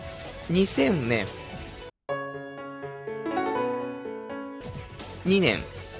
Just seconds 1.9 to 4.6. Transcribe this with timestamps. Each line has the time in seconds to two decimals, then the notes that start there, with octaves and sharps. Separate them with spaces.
2.09 C#3 C#5
2.34 C#3
2.58 C#4
2.82 C#3
3.07 A3
3.26 E4
3.31 C#4
3.36 F#4
3.46 A4
3.55 B2 B4
3.80 C#4
4.05 A3
4.30 C#4